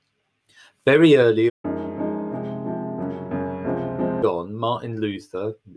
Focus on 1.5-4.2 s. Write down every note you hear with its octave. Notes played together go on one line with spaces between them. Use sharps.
F#2 F3 G#3 D#4
F#2 F3 G#3 D#4
C3 F3 G#3
C3 F3 G#3
F#2 C#3 F#3 C#4
F#2 C#3 F#3 C#4
C#2 C3 F3 G#3 C4
C3 F3 G#3 C4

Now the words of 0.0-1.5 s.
Very early